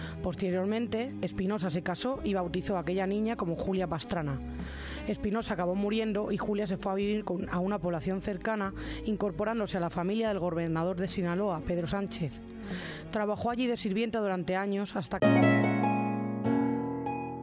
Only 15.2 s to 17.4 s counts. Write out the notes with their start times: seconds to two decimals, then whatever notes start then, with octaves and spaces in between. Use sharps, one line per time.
15.22 A#2 G#3 C#4 D#5
15.36 F#5
15.42 E5
15.64 F#5
15.83 G#5
16.44 E2 B2 A#3 C#4
17.06 G#5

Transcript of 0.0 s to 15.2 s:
Posteriormente, Espinosa se casó y bautizó a aquella niña como Julia Pastrana. Espinosa acabó muriendo y Julia se fue a vivir a una población cercana, incorporándose a la familia del gobernador de Sinaloa, Pedro Sánchez. Trabajó allí de sirvienta durante años hasta